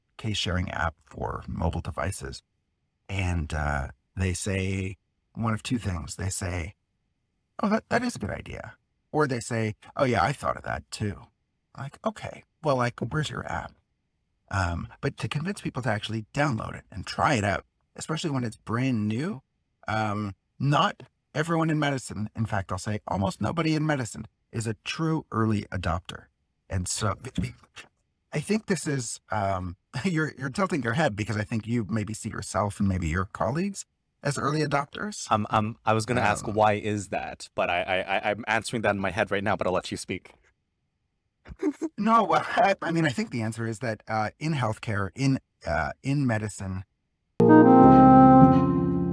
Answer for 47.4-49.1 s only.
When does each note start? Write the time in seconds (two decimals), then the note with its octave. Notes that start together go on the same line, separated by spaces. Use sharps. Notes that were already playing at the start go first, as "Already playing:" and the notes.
Already playing: A#2 F3 A#3 F4 G#4
47.48 D#4
47.63 C4
47.79 C#2 C#3 G3
48.40 F2 C#3 F3